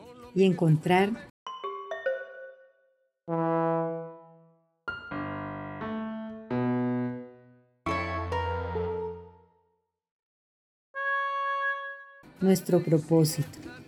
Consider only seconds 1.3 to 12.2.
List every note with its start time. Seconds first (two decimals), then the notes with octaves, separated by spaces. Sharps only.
1.47 C6
1.64 G4
1.91 E5
2.06 C5
3.29 E3
4.88 F6
5.11 G1
5.81 A3
6.51 B2
7.86 F2 E4 A4 C#5 C#6
8.32 A#4 B4
8.75 A4
10.96 C#5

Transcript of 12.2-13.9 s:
nuestro propósito.